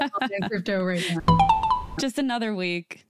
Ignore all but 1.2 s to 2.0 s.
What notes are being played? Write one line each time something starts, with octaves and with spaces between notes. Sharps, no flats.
A1 G2 E3 B5
G5
A5
A5
B5